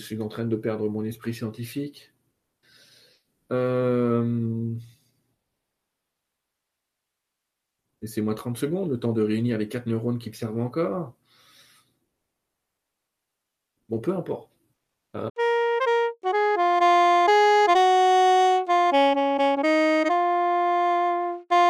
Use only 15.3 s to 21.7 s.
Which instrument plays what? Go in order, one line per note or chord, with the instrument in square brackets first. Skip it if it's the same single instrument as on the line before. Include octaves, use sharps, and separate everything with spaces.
[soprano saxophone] A#4
C5
A#4
F#4
G#4
F4
F4
G#4
F4
F#4
F4
C#4
C#4
C#4
C#4
D#4
D#4
F4
F4